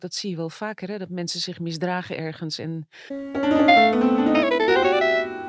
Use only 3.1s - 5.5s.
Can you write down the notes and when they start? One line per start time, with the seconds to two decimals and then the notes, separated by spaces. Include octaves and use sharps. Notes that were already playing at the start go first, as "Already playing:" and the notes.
Already playing: C#4
3.35 C#4
3.43 D4
3.51 D#4
3.55 D4
3.59 C#4
3.68 F5
3.76 A3
3.93 B3
4.01 C4
4.18 D4
4.26 D#4
4.34 E4 D#5
4.43 C#5
4.51 B4
4.60 A4
4.68 F#4 A#4
4.75 G4 C5
4.82 F#4 C#5
4.93 D5
5.01 E5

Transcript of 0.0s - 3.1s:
Dat zie je wel vaker, hè? dat mensen zich misdragen ergens en